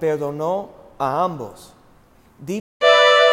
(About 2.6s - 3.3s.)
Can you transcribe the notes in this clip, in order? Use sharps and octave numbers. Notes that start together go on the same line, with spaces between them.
B4 D5 E5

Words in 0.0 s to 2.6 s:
perdonó a ambos. Di